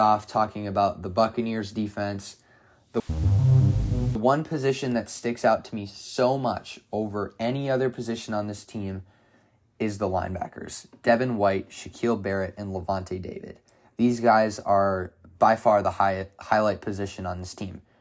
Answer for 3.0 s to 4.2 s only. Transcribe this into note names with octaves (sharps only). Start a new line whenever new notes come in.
D#2
G2
C3
G2
G#1
B2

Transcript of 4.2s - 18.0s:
one position that sticks out to me so much over any other position on this team is the linebackers Devin White, Shaquille Barrett, and Lavonte David. These guys are by far the high, highlight position on this team.